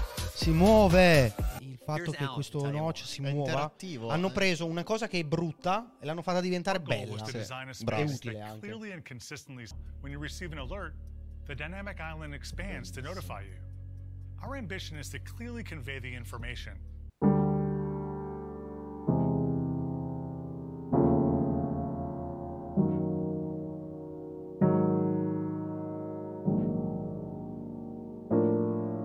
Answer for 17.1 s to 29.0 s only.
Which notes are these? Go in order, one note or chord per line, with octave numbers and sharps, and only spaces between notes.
D2 D3 G3
E2 C3 E3 G#3
E1 D#2 C#3 F3 A3
F#2 D#3 F#3 A#3
G#2 D#3 F#3
A#1 G#2 D#3 F#3
A2 F3 A#3 D4